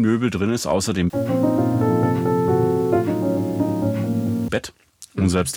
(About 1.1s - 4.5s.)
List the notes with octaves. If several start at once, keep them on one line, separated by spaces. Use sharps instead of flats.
A#2 C#4
F3 C4
F3 D#4
A#2 F4
A#2
A4
F3
C3 A4
F3
A4
F3
C3 F#4
C3
F3
A2 F4
F#3 D#4
F#3 C#4
A2 C#4
A2
D#4
F#3
A2 C#4
F3
A#3
F3
A2 A#3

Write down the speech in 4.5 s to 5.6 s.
Bett. Und mhm. selbst